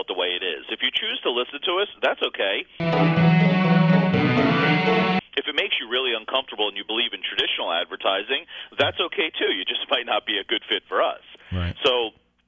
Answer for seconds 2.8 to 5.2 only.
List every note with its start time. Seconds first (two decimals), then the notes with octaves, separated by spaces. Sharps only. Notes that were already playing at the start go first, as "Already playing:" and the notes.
Already playing: E3
2.92 B3 D4 G#4
3.17 E3 F#3
3.41 G#3 C#4
3.64 E3
3.90 G#3 C#4
4.13 B2 D3
4.25 B2
4.37 C#3 A3 E4 A4
4.49 E3
4.62 D3 F#3
4.87 A3 E4 A4